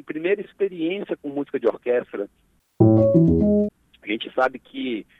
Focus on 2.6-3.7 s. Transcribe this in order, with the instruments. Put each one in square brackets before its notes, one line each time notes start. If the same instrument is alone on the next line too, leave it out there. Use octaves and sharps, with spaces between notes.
[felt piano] A2
C#5
E3
E2
G#3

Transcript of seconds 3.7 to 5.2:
A gente sabe que